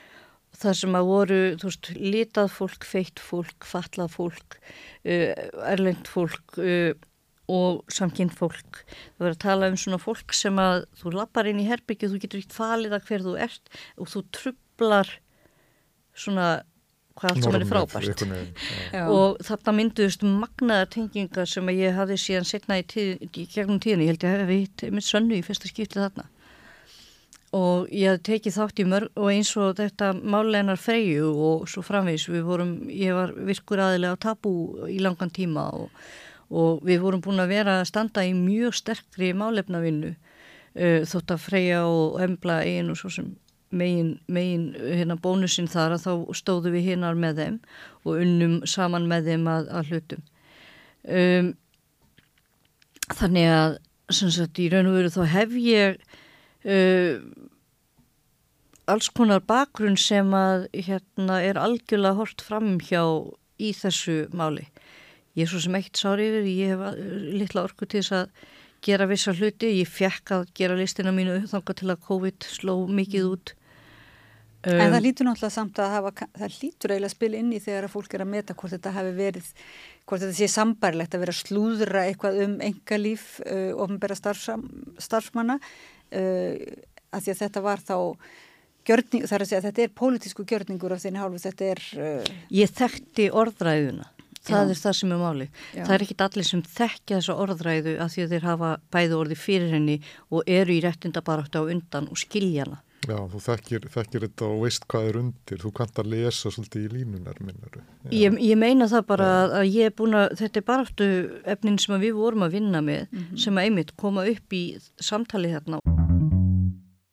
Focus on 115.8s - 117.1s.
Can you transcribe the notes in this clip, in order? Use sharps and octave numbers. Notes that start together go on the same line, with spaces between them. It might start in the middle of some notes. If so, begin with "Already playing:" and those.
E2
E2
F2
D#3
F#2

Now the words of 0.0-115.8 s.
Það sem að voru, þú veist, litað fólk, feitt fólk, fatlað fólk, uh, erlengt fólk uh, og samkynnt fólk. Það verður að tala um svona fólk sem að þú lappar inn í herbyggju, þú getur eitt falið að hver þú ert og þú trublar svona hvað allt sem er frábært. og þarna mynduðust magnaðar tengingar sem ég hafði síðan setna í, tíð, í gegnum tíðin, ég held ég að hef hitt mitt sönnu í fyrsta skipti þarna. Og ég hafði tekið þátt í mörg og eins og þetta máleinar freyju og svo framvegs við vorum, ég var virkur aðilega á tabu í langan tíma og, og við vorum búin að vera að standa í mjög sterkri málefnavinnu uh, þótt að freyja og embla einu svo sem megin, megin hérna, bónusinn þar að þá stóðu við hinnar með þeim og unnum saman með þeim að, að hlutum. Um, þannig að sagt, í raun og veru þá hef ég uh, alls konar bakgrunn sem að hérna, er algjörlega hort fram hjá í þessu máli. Ég er svo sem eitt sári yfir, ég hef uh, litla orku til þess að gera vissa hluti, ég fekk að gera listina mínu þanga til að COVID sló mikið út Um, en það lítur náttúrulega samt að hafa, það lítur eiginlega að spila inn í þegar að fólk er að meta hvort þetta hefur verið, hvort þetta sé sambærlegt að vera að slúðra eitthvað um engalíf uh, ofnbæra starfsmanna. Uh, að því að þetta var þá gjörning, þar að segja að þetta er pólitísku gjörningur af þinni hálfu, þetta er... Uh, Ég þekkti orðræðuna, það Já. er það sem er máli. Já. Það er ekki allir sem þekkja þessa orðræðu að því að þeir hafa bæði orði fyrir henni og eru í réttindabaráttu á undan og skilja hana. Já, þú þekkir, þekkir þetta og veist hvað er undir, þú kannt að lesa svolítið í línunar minnur. Ég, ég meina það bara að, að ég er búin að, þetta er bara aftur efnin sem við vorum að vinna með mm -hmm. sem að einmitt koma upp í samtalið hérna